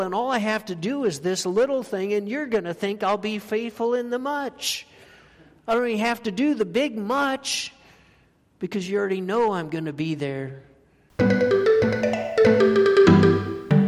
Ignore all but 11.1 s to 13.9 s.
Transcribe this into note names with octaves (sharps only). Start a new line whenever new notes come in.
A2 G3 B3 B4
B4
B4
G4
A4
A2 A3 B4
B4
D5
E5
A4
A2 A3 B4
G4
G4
G4
G4
G2 E3 G3 B3 E4
G4
D3 G3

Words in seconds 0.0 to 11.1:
and all I have to do is this little thing and you're going to think I'll be faithful in the much. I don't even have to do the big much because you already know I'm going to be there